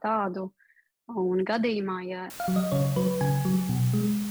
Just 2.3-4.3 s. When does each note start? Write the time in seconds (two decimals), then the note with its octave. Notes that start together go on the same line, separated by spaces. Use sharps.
2.40 F5
2.48 F#3
2.56 D#5
2.72 C#3 C#5
2.96 F#3 B4
3.21 C#3 G#5
3.45 F#3
3.69 B2
3.93 G#3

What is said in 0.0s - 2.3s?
tādu. Un gadījumā, ja